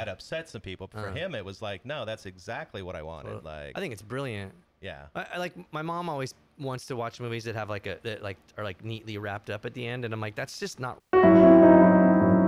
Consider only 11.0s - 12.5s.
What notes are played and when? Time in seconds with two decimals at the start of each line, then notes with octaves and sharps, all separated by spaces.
11.13 F#4
11.23 F#2 E4
11.43 C4 E4
11.62 F#2 D#4
11.82 F#3 E4
12.01 C4
12.21 F#2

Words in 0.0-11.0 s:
that upsets some people. But for Uh-huh. him, it was like, no, that's exactly what I wanted. Like, I think it's brilliant. yeah. I, I like my mom always wants to watch movies that have like a that like are like neatly wrapped up at the end, and I'm like, that's just not